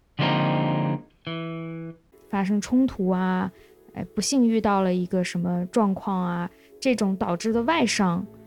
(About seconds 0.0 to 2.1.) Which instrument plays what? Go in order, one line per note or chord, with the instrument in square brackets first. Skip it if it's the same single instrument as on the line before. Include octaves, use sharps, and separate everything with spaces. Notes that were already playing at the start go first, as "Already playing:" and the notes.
[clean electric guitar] D3 F3 G#3 A#3 C4 D#4
E3